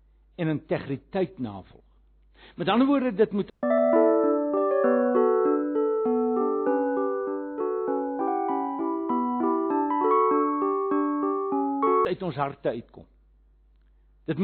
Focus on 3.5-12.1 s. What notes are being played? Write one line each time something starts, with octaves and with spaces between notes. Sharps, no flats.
B3 D5
E5
D5
E4 A4
D4
G4 D5
C#5
B3 B4
F#4 A4
D4
A4
B3 A4
D4 G4
C#4 B4
G4
D4
F#4 A4
C#4 B4
E4 G4 G5
F#5
G5
C#4 B5
E4 G4
B3 B5
E4 G4
D4 A5
B5
F#4 A4
C#6
D4
G4
D4 C#6
G4
C#4
F#4 A4 C#6